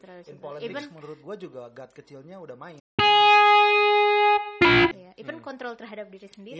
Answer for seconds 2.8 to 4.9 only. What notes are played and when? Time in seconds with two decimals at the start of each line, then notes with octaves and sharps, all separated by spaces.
2.99 G#4
4.62 F4 B5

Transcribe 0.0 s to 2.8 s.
terhadap In politics even- menurut gue juga god kecilnya udah main.